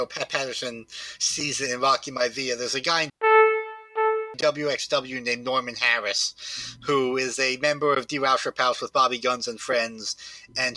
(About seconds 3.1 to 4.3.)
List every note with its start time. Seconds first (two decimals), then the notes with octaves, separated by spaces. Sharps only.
3.23 A4
3.97 A4